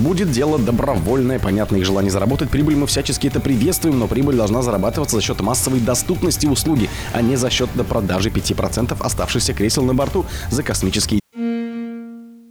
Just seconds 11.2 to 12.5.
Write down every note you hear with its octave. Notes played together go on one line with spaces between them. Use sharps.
A#3